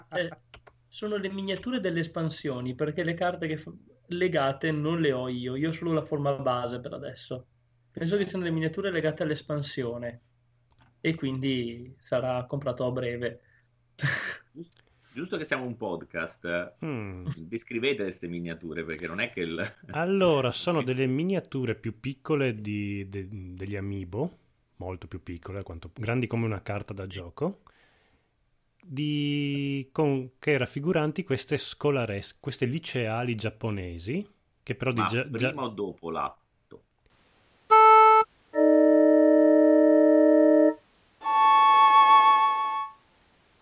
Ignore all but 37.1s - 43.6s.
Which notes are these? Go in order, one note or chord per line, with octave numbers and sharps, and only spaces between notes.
A4
D#4 A4 D5 D#5
A5 C#6